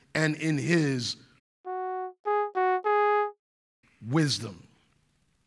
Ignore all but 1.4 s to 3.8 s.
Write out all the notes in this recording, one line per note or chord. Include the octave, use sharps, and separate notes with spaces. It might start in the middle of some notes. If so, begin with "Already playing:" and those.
F#4
G#4
F#4
G#4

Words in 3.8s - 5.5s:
wisdom.